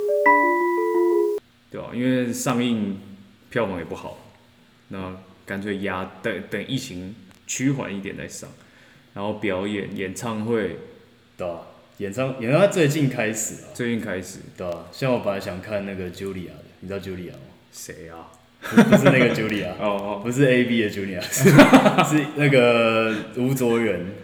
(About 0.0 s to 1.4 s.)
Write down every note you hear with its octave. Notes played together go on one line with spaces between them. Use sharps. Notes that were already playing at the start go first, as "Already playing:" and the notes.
Already playing: G#4
D5
D4 B5 B6
F4
F4
A4
F4
G#4